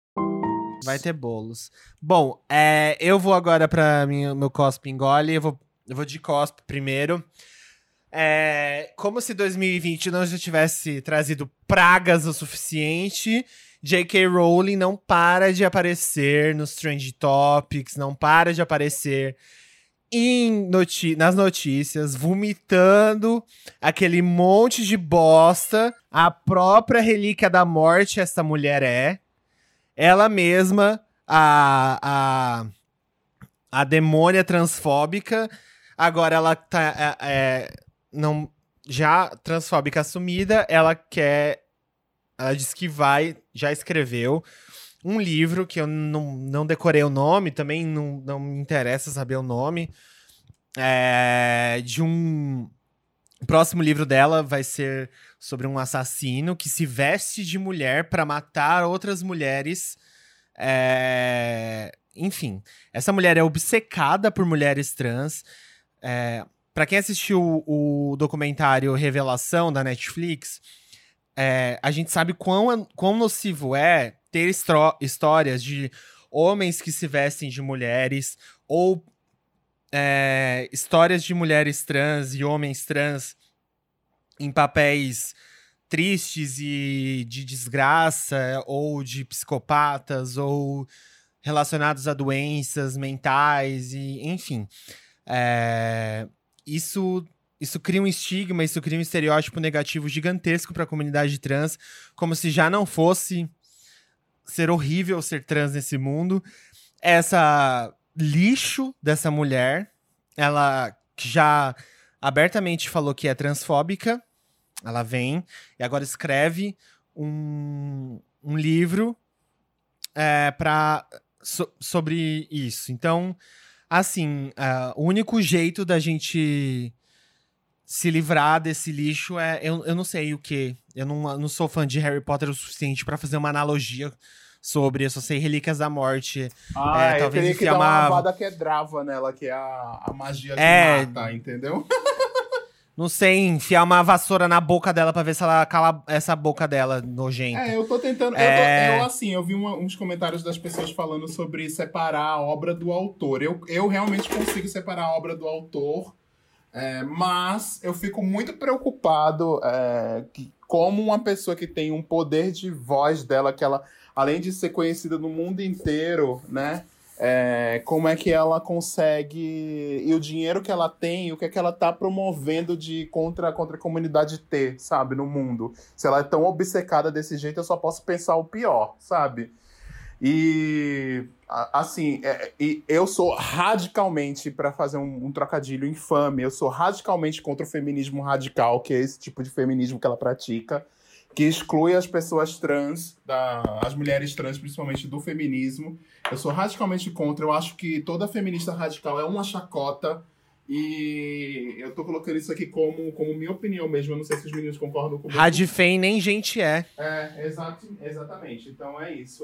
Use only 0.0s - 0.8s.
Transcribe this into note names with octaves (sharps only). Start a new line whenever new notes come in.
E3 G3 C6
A2 A#5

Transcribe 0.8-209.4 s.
Vai ter bolos. Bom, é, eu vou agora para meu cospe engole. Eu vou, eu vou de cospe primeiro. É, como se 2020 não já tivesse trazido pragas o suficiente, J.K. Rowling não para de aparecer nos Trend Topics, não para de aparecer em noti- nas notícias, vomitando aquele monte de bosta. A própria relíquia da morte, essa mulher é. Ela mesma, a, a, a demônia transfóbica. Agora ela tá. é, é, não já transfóbica assumida, ela quer. Ela diz que vai, já escreveu um livro que eu não, não decorei o nome, também não, não me interessa saber o nome. É, de um. O próximo livro dela vai ser sobre um assassino que se veste de mulher para matar outras mulheres. É, enfim, essa mulher é obcecada por mulheres trans. É, para quem assistiu o documentário Revelação da Netflix, é, a gente sabe quão, quão nocivo é ter histórias de homens que se vestem de mulheres ou é, histórias de mulheres trans e homens trans em papéis tristes e de desgraça ou de psicopatas ou relacionados a doenças mentais e enfim. É, isso isso cria um estigma isso cria um estereótipo negativo gigantesco para a comunidade trans como se já não fosse ser horrível ser trans nesse mundo. Essa lixo dessa mulher, ela já abertamente falou que é transfóbica. Ela vem e agora escreve um, um livro é, pra, so, sobre isso. Então, assim, uh, o único jeito da gente se livrar desse lixo é. Eu, eu não sei o que. Eu não, não sou fã de Harry Potter o suficiente para fazer uma analogia sobre. Eu só sei Relíquias da Morte. Ah, é, eu talvez teria que dar uma lavada que é drava nela, que é a, a magia é... que mata, entendeu? Não sei, enfiar uma vassoura na boca dela pra ver se ela cala essa boca dela nojenta. É, eu tô tentando. É... Eu, tô, eu, assim, eu vi uma, uns comentários das pessoas falando sobre separar a obra do autor. Eu, eu realmente consigo separar a obra do autor é, mas eu fico muito preocupado é, que, como uma pessoa que tem um poder de voz dela, que ela, além de ser conhecida no mundo inteiro, né? É, como é que ela consegue. E o dinheiro que ela tem, o que é que ela tá promovendo de contra, contra a comunidade T, sabe, no mundo. Se ela é tão obcecada desse jeito, eu só posso pensar o pior, sabe? E assim, é, eu sou radicalmente, para fazer um, um, trocadilho infame, eu sou radicalmente contra o feminismo radical, que é esse tipo de feminismo que ela pratica, que exclui as pessoas trans, da, as mulheres trans, principalmente do feminismo. Eu sou radicalmente contra, eu acho que toda feminista radical é uma chacota e eu tô colocando isso aqui como, como minha opinião mesmo. Eu não sei se os meninos concordam comigo. Radfem nem gente é. É, exato, exatamente. Então é isso.